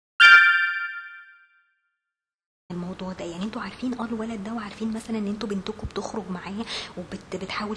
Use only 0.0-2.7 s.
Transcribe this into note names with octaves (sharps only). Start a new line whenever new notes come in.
F6 G6 A6 D7